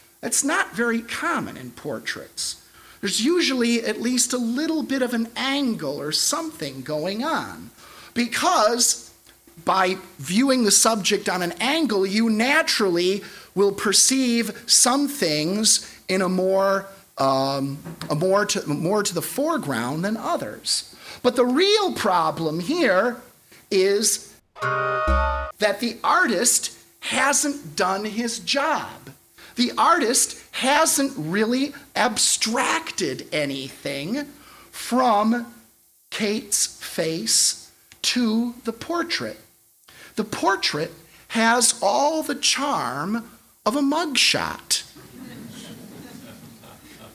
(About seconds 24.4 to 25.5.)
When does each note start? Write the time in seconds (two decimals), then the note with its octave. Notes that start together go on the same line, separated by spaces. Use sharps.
24.62 C3 G3 G#3 D#5 C#6 F6 F#6
25.08 C2 C#4 D4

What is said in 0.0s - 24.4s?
That's not very common in portraits. There's usually at least a little bit of an angle or something going on because by viewing the subject on an angle, you naturally will perceive some things in a more, um, a more, to, more to the foreground than others. But the real problem here is